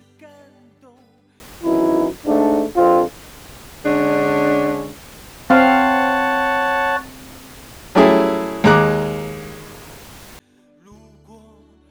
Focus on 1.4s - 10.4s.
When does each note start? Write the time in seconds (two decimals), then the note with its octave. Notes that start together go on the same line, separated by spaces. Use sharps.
1.63 G#1 F#2 E3 D#4 E4
2.25 G#2 A3 D4
2.76 A#1 F2 C4 F4
3.85 D3 G#3 C#4 D4
5.50 C4 C#5 F5 F#5 A5
7.95 F#3 G3 A3 C#4 E4 G#4
8.64 D#2 G#3 A#5 D6 F#6